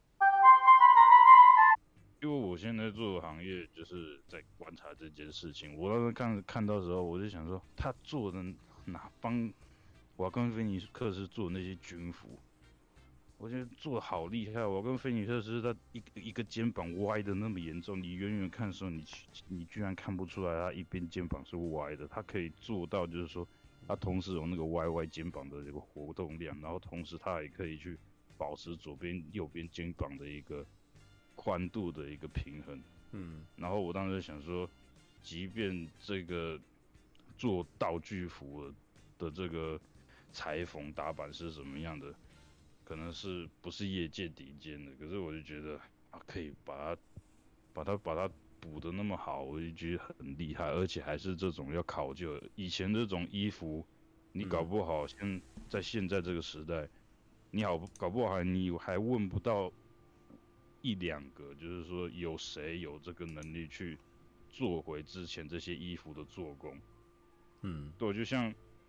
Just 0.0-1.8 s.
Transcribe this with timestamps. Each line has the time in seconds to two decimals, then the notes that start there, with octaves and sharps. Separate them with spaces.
0.21 G5
0.44 C6
0.67 C6
0.81 B5
0.97 A#5
1.11 B5
1.25 C6
1.34 B5
1.57 A5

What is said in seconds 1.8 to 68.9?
因为我现在做的行业就是在观察这件事情，我当时看看到的时候，我就想说，他做的哪帮瓦昆菲尼克斯做的那些军服。我觉得做的好厉害，我跟菲尼克斯他一一个肩膀歪的那么严重，你远远看的时候，你你居然看不出来他一边肩膀是歪的，他可以做到就是说，他同时有那个歪歪肩膀的这个活动量，然后同时他也可以去保持左边右边肩膀的一个宽度的一个平衡。嗯，然后我当时想说，即便这个做道具服的这个裁缝打板是什么样的。可能是不是业界顶尖的，可是我就觉得啊，可以把它把它把它补得那么好，我就觉得很厉害，而且还是这种要考究。以前这种衣服，你搞不好现在现在这个时代，你好搞不好你还问不到一两个，就是说有谁有这个能力去做回之前这些衣服的做工。嗯，对，就像。